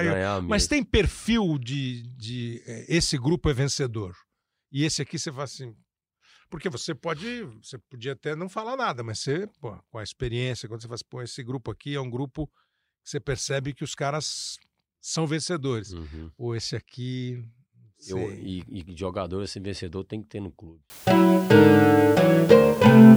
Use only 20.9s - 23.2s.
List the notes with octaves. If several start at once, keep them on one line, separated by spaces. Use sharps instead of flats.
F#3 E4
G#2 D3 A#4
E3 F#3
D2 A#4 C5
C3 A3 B4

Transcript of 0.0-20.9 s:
pra ganhar Mas tem perfil de, de eh, esse grupo é vencedor. E esse aqui você fala assim. Porque você pode. Você podia até não falar nada, mas você, pô, com a experiência, quando você fala assim, pô, esse grupo aqui é um grupo que você percebe que os caras são vencedores. Uhum. Pô, esse aqui. Eu, e, e jogador, esse vencedor tem que ter no clube.